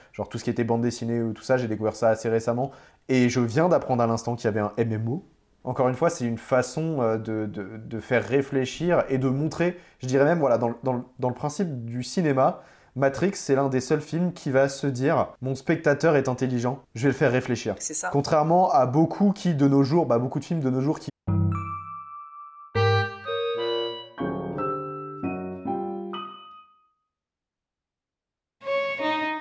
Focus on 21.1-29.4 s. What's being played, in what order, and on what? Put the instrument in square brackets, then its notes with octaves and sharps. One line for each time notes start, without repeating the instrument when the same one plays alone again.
[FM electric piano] G2 E3
D6 E6
[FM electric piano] G#2 A#4 B6 [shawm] G4
[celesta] A#4 G6 [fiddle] C#5 [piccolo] D#6
[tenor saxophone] A#2 [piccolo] B5
[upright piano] D#1 F#3 G#4 F5 C#6 G6
D3 G4 C5 E6
F#2 F#3 F#4 D#5 D#7
G3 F4 G5
D#6 F#7
[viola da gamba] C#5
D#4